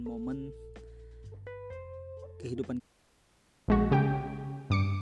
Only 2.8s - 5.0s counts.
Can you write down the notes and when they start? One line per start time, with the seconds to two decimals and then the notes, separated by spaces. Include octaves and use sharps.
3.68 A#1 G#3 F#4
3.91 C#3 G4 G5
4.70 G2 D6 C#7